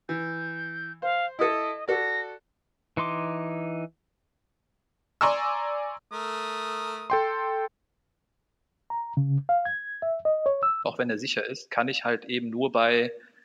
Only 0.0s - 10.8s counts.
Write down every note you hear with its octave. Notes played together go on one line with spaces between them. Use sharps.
E3 G6
C5 F5
E4 A4 D#5
F#4 A4 D5 A#6
E3 D#4 C6 D6
D5 G#5 A#5 C6 C#6 E6
A3 A#4 D#6
A4 G5 C6
A#5
C#3
F5
G#6
E5
D#5
C#5
E6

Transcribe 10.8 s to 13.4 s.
auch wenn er sicher ist, kann ich halt eben nur bei